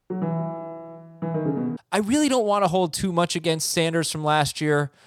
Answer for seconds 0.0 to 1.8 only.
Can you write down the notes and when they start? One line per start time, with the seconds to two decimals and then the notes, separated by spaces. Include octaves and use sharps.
0.10 F#3
0.22 E3
1.22 E3
1.34 D#3
1.45 C#3
1.57 B2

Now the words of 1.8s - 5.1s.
I really don't want to hold too much against Sanders from last year.